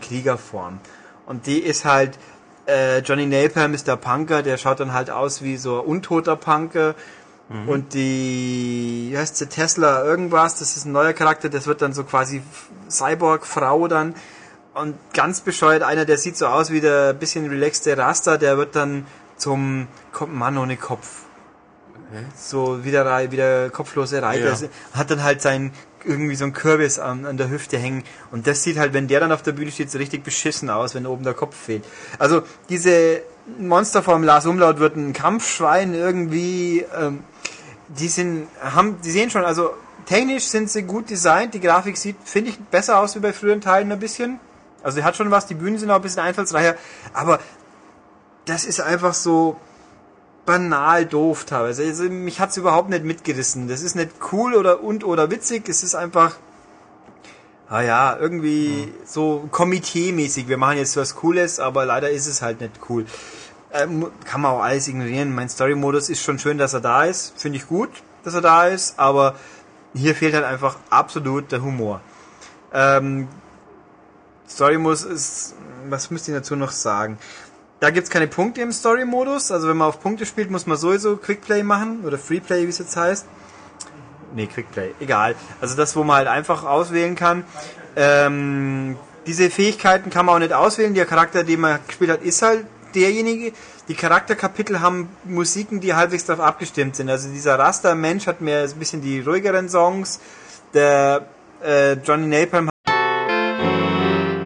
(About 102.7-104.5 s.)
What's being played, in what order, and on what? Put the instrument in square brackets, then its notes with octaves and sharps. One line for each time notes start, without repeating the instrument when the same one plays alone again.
[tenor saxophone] C3 [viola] F#4 [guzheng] A4
[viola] A3 C5 [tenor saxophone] F4
[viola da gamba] F#2 E3 F#3 [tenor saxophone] F#4
[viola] F4 G4